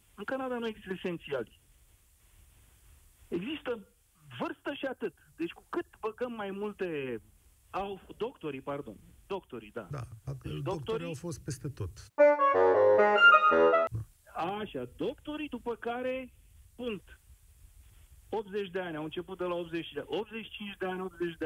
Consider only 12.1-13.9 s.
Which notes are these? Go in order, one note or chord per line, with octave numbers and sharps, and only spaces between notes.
D4
C#5
F#2
G#2
G#3
F6
D#6
E2
E5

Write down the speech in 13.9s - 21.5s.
Da. Așa, doctorii, după care, punct. 80 de ani, au început de la 80 de ani, 85 de ani, 80 de